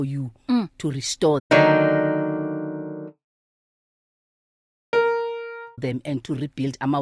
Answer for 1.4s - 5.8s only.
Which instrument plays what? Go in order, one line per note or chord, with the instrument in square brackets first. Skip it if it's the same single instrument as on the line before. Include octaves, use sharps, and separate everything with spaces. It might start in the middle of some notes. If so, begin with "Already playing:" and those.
[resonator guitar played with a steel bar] D3 D#3 F#3 A#3 D4 D#4
[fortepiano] A#4